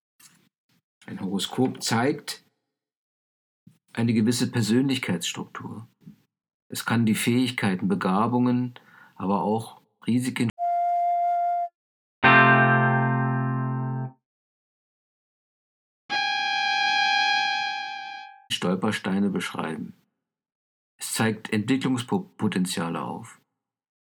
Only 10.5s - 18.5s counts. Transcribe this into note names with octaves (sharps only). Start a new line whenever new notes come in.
F5
C3 A3 C4 F4 G4
G5 G#5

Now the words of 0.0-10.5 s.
Ein Horoskop zeigt eine gewisse Persönlichkeitsstruktur. Es kann die Fähigkeiten, Begabungen, aber auch Risiken,